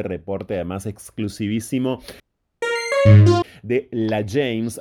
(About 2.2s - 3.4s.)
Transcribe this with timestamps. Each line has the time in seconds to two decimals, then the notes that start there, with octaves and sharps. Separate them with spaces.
2.62 A#4
2.75 C7
2.92 C#5
3.05 G#2
3.26 F4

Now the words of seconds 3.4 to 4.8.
de la James.